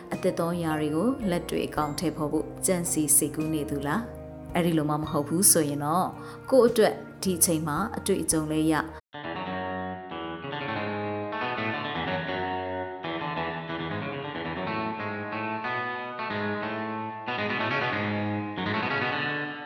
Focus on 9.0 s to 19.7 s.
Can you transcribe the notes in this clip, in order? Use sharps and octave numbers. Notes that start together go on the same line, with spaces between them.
D3
E2 E3
F#2 F#3
F#2 F#3
E2 E3
C#3
D3
C#3
A2 A3
G#2 G#3
A3
B2 B3
A2 A3
D3
D3
E2 E3
F#2 F#3
F#2 F#3
E2 E3
D3
E2 E3
E2 E3
E2 E3
G#2 G#3
C#3
C#3
D3
E2 E3
E2 E3
F#2 F#3
A2 A3
G#2 G#3
A2 A3
B2 B3
A3
G#2 G#3
A2 A3
B2 B3
G#2 G#3
B2 B3
A2 A3
C#3 C#4
B2 B3
G#2 G#3
F#2 F#3
G#2 G#3
A2 A3
B2 B3
C#3 C#4
B2 B3
D3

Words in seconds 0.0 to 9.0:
အသက်တော်ရာတွေကိုလက်တွေအကောင့်ထဲဖို့ကြံစီစိတ်ကူးနေသူလားအဲ့ဒီလိုမှမဟုတ်ဘူးဆိုရင်တော့ကို့အတွက်ဒီအချိန်မှာအတွေ့အကြုံလေးရ